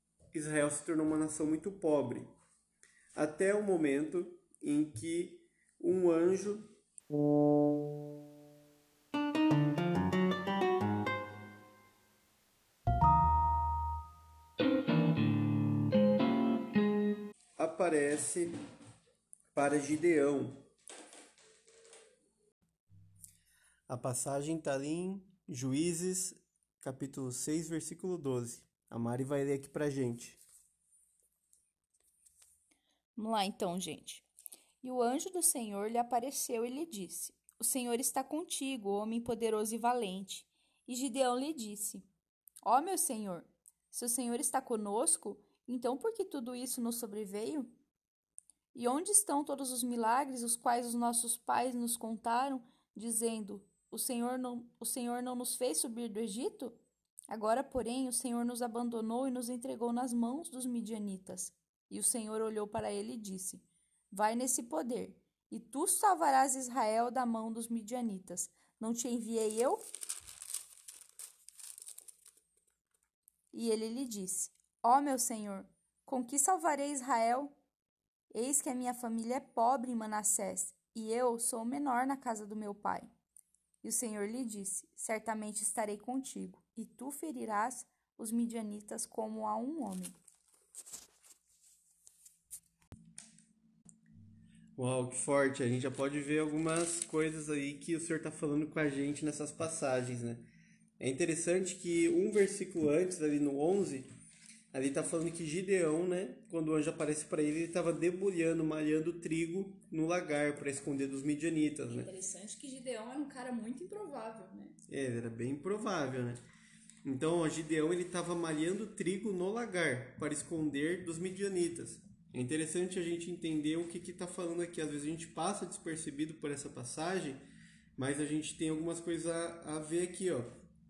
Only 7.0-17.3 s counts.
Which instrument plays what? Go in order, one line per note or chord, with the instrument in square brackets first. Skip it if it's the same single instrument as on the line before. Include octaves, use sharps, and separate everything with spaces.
[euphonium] D3
[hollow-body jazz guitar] D4
D#4
D3
F3
F#2
F#3
D5
G3
F#4
G#2
C5
[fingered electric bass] B1 A#2 [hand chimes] F5
[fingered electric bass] D2 C#3 E3 [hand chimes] A#5 D#6
[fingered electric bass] D#2
[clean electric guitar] C4 C#4 D#4 F4 B4
D#3 E3 A#3 D4 E4
A2 D3
G#3 C5
A#3 C#4 E4 F4 G4
G#3 G#4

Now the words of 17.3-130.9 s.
aparece para Gideão. A passagem está ali em Juízes, capítulo 6, versículo 12. A Mari vai ler aqui pra gente. Vamos lá então, gente. E o anjo do Senhor lhe apareceu e lhe disse: O Senhor está contigo, homem poderoso e valente. E Gideão lhe disse: Ó meu Senhor, se o Senhor está conosco, então por que tudo isso nos sobreveio? E onde estão todos os milagres os quais os nossos pais nos contaram, dizendo: O Senhor não, o Senhor não nos fez subir do Egito? Agora, porém, o Senhor nos abandonou e nos entregou nas mãos dos midianitas. E o Senhor olhou para ele e disse: Vai nesse poder, e tu salvarás Israel da mão dos midianitas. Não te enviei eu? E ele lhe disse: Ó meu Senhor, com que salvarei Israel? Eis que a minha família é pobre em Manassés, e eu sou o menor na casa do meu pai. E o Senhor lhe disse: Certamente estarei contigo, e tu ferirás os midianitas como a um homem. Uau, que forte! A gente já pode ver algumas coisas aí que o Senhor está falando com a gente nessas passagens, né? É interessante que um versículo antes, ali no 11, ali está falando que Gideão, né, quando o anjo aparece para ele, ele estava debulhando, malhando trigo no lagar para esconder dos midianitas, né? Interessante que Gideão era um cara muito improvável, né? É, era bem improvável, né? Então, Gideão ele estava malhando trigo no lagar para esconder dos midianitas. É interessante a gente entender o que está falando aqui. Às vezes a gente passa despercebido por essa passagem, mas a gente tem algumas coisas a, a ver aqui, ó.